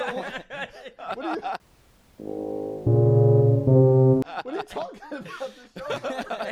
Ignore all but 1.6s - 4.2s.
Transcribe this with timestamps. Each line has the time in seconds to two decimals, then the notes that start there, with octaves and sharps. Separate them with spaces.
2.19 G#1
2.86 A#2 C#3
3.67 C3 C4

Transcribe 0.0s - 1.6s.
are you,